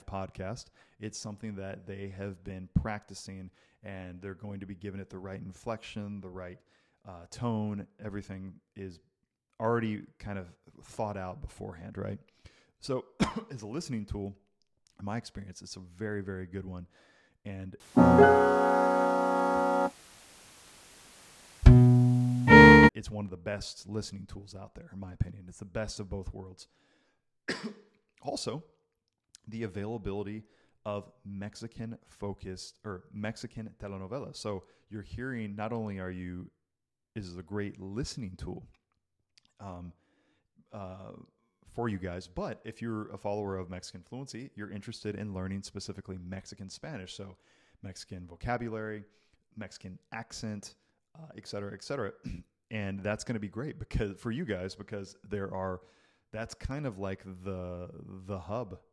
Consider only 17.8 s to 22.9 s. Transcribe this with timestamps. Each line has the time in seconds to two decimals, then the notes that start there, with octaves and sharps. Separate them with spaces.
17.97 F2 B2 F#3 B3 C#4
18.18 G#4 F5 F#6
21.66 B2
22.48 D2 A#4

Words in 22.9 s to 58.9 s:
it's one of the best listening tools out there, in my opinion. It's the best of both worlds. also, the availability of Mexican focused or Mexican telenovelas. So you're hearing not only are you is a great listening tool um, uh, for you guys, but if you're a follower of Mexican fluency, you're interested in learning specifically Mexican Spanish. So Mexican vocabulary, Mexican accent, uh, et cetera, et cetera. And that's going to be great because for you guys because there are that's kind of like the the hub,